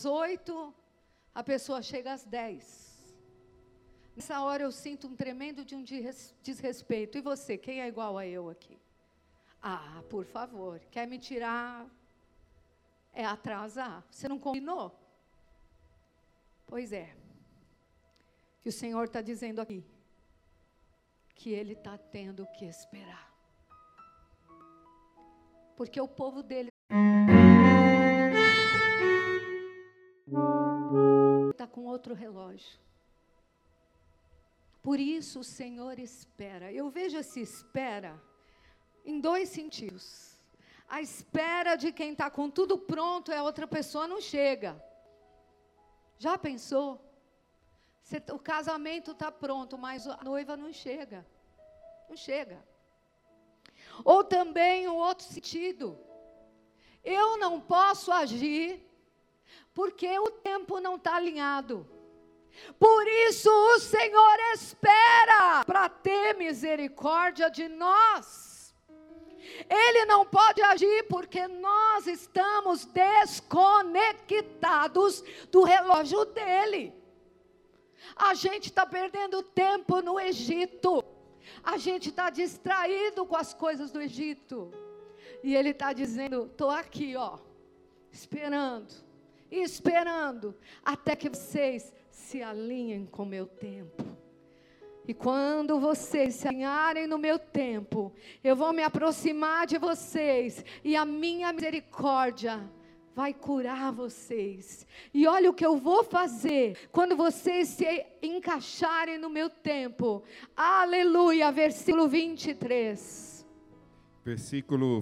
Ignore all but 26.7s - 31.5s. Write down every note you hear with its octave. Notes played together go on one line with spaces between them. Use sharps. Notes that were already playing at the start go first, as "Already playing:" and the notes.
G#3
F#2 A#3
C4
A4
F#4
C#3 D4
C#3 G#4